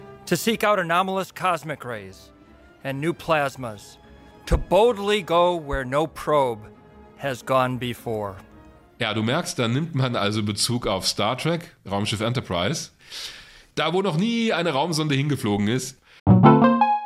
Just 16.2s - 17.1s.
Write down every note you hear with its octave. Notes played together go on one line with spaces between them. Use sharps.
G2 A#2 F#3
D3 A3 C4 F4 A4 B4
A#3 C5
G#5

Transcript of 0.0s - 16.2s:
to seek out anomalous cosmic rays and new plasmas, to boldly go where no probe has gone before. Ja, du merkst, da nimmt man also Bezug auf Star Trek, Raumschiff Enterprise. Da, wo noch nie eine Raumsonde hingeflogen ist.